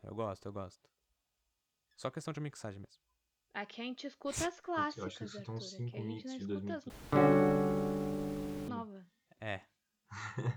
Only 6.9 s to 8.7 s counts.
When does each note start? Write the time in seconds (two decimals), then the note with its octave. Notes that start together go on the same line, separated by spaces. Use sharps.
7.12 D3 G3 C#4 F#4